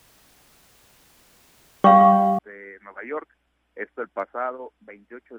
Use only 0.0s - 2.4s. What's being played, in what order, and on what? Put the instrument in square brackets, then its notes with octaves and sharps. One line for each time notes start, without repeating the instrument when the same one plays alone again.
[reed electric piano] G3 G4 [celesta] F5 C#6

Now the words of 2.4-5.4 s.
de Nueva York. Esto el pasado 28